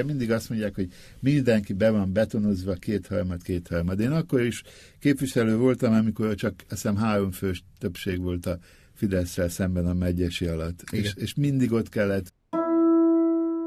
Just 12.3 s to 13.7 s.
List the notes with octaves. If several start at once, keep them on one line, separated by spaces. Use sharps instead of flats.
E4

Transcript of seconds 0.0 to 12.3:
mindig azt mondják, hogy mindenki be van betonozva, kétharmad, kétharmad. Én akkor is képviselő voltam, amikor csak azt hiszem három fős többség volt a Fidesz-szel szemben a megyesi alatt. És, és mindig ott kellett